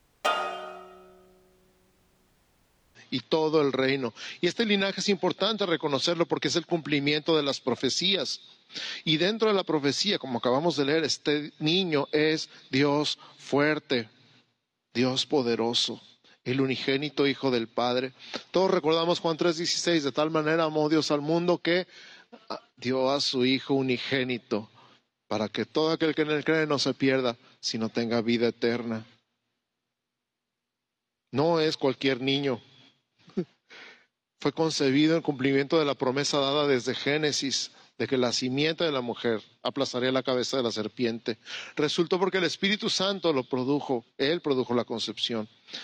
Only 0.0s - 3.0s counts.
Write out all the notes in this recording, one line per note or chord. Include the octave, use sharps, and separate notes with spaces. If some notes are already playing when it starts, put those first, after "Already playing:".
F#3 D#5 F5